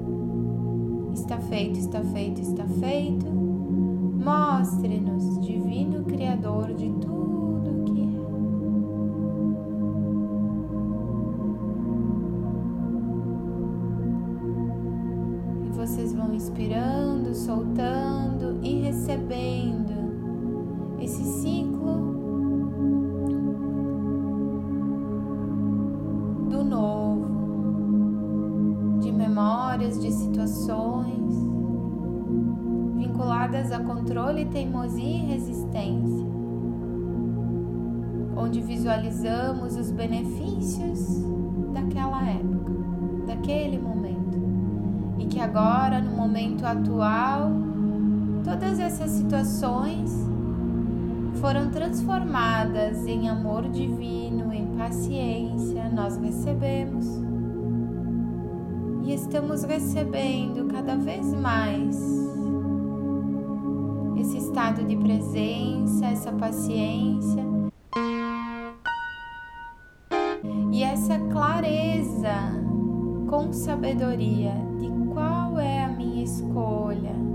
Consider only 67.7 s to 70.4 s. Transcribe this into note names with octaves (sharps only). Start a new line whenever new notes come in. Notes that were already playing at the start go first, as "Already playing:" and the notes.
A#3 C6
A#5 F#6
D#4 F4 G#4 G5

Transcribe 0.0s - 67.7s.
Está feito, está feito, está feito. Mostre-nos, Divino Criador de tudo que é. E vocês vão inspirando, soltando e recebendo esse ciclo controle, teimosia e resistência, onde visualizamos os benefícios daquela época, daquele momento, e que agora, no momento atual, todas essas situações foram transformadas em amor divino, em paciência, nós recebemos. E estamos recebendo cada vez mais estado de presença, essa paciência